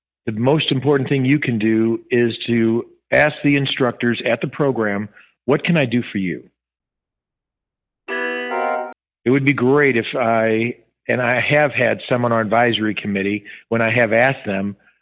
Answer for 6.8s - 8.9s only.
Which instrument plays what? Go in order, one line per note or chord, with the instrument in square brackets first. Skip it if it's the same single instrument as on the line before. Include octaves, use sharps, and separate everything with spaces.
[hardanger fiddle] B3 [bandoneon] E4 [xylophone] G4 G#6 A6
[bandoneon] C4 A#4 F5 [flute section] F#4 D#5 F#5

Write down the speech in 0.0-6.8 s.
the most important thing you can do is to ask the instructors at the program, what can I do for you?